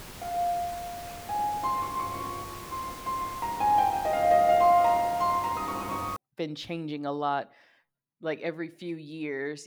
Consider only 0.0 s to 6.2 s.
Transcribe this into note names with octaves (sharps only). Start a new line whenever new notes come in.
F5
G#5
C6
C#6
C6
C#6
C6
C6
A#5
G#5
G5
D#5
F5
D#5
F5
C6
A#5
C6
A#5
D#6
C#6
D#6
C#6